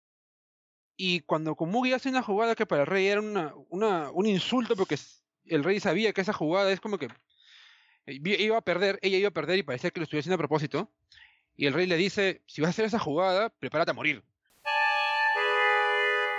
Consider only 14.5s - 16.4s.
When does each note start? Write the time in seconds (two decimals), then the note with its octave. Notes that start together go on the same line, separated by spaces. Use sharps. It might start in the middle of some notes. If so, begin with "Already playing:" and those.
14.66 D5 G#5 A5
15.36 G#4 B4 D5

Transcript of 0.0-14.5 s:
Y cuando Komugi hace una jugada que para el rey era una, una- un insulto porque el rey sabía que esa jugada es como que eh, iba a perder, ella iba a perder y parecía que lo estuviera haciendo a propósito. Y el rey le dice, si vas a hacer esa jugada, prepárate a morir,